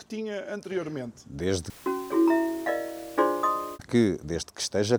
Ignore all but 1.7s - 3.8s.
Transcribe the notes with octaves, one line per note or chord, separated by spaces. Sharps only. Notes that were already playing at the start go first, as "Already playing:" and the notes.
C#4 F#4
E4 F#4 G#4 C#5
E5 A#5
A#4 D5 D#5 F5
D4 F4 G#4 C5 D5 C6
D#5 C6 D#6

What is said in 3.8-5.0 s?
que, desde que esteja